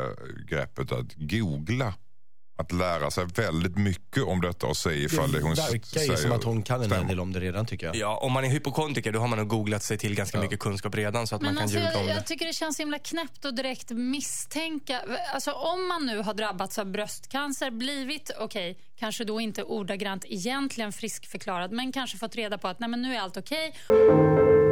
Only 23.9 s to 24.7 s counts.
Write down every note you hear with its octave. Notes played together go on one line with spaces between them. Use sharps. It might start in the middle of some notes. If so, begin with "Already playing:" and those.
Already playing: A3 A4 C5
D#3 A4 C5
D#3 A4 C5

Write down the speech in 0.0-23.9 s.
greppet att googla? Att lära sig väldigt mycket om detta och se ifall det, hon s- verkar ju säger som att hon kan en hel del om det redan tycker jag. Ja, om man är hypokondriker då har man nog googlat sig till ganska mycket kunskap redan så att man Men kan alltså, ljuga om jag, det. jag tycker det känns himla knäppt att direkt misstänka. Alltså om man nu har drabbats av bröstcancer, blivit, okej, kanske då inte ordagrant egentligen friskförklarad, men kanske fått reda på att nej, men nu är allt okej